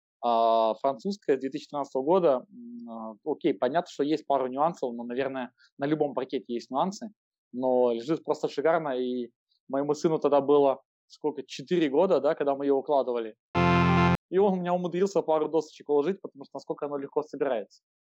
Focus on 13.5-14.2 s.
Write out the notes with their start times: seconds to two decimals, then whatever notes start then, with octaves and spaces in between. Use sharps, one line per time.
13.55 F2 C3 F3 F4 A4
13.81 A4
13.89 G4
13.97 F4 A4